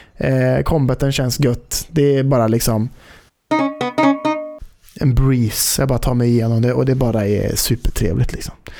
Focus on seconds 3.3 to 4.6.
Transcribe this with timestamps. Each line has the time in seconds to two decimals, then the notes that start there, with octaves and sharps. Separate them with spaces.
3.51 D#4
3.59 C#4
3.81 B3
3.98 D#4
4.03 C#4
4.25 D#4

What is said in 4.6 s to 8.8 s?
en breeze. Jag bara tar mig igenom det och det bara är supertrevligt liksom.